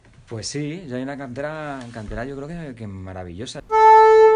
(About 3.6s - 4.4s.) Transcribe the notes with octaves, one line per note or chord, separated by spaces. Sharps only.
A4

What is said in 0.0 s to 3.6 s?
Pues sí, ya hay una cantera, cantera yo creo que, maravillosa.